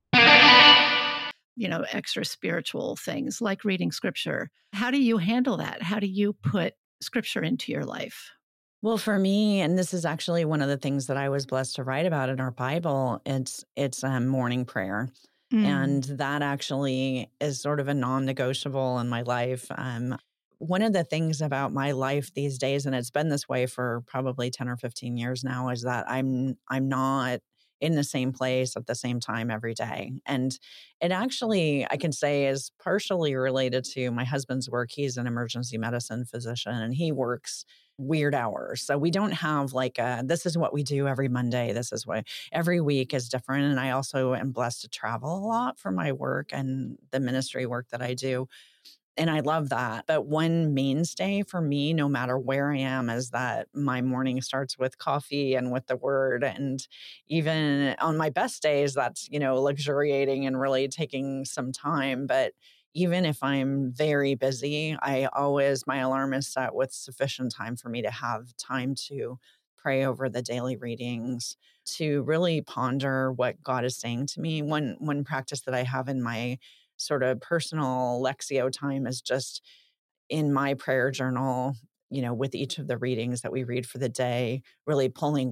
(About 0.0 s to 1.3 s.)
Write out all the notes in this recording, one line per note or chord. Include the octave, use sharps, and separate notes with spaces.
B3
A#3
D4
B3
D4
B3
D4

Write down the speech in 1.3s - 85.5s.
you know extra spiritual things like reading scripture. How do you handle that? How do you put scripture into your life? Well for me and this is actually one of the things that i was blessed to write about in our bible it's it's um, morning prayer. Mm. and that actually is sort of a non-negotiable in my life. Um, one of the things about my life these days and it's been this way for probably 10 or 15 years now is that I'm I'm not in the same place at the same time every day. And it actually, I can say, is partially related to my husband's work. He's an emergency medicine physician and he works weird hours. So we don't have like a, this is what we do every Monday. This is what every week is different. And I also am blessed to travel a lot for my work and the ministry work that I do. And I love that. But one mainstay for me, no matter where I am, is that my morning starts with coffee and with the word. And even on my best days, that's, you know, luxuriating and really taking some time. But even if I'm very busy, I always, my alarm is set with sufficient time for me to have time to pray over the daily readings, to really ponder what God is saying to me. One, one practice that I have in my sort of personal Lectio time is just in my prayer journal, you know, with each of the readings that we read for the day, really pulling